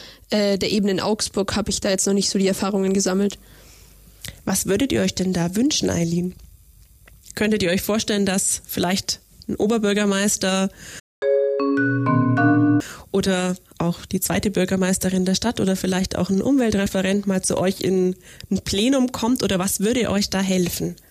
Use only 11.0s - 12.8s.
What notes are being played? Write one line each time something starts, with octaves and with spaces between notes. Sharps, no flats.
G#4 C#5
C#4
B2 F#6
A#2 D#3 B3 C#4 C6
D4 A#4 F5 C#6 F#6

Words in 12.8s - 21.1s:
oder auch die zweite Bürgermeisterin der Stadt oder vielleicht auch ein Umweltreferent mal zu euch in ein Plenum kommt oder was würde euch da helfen?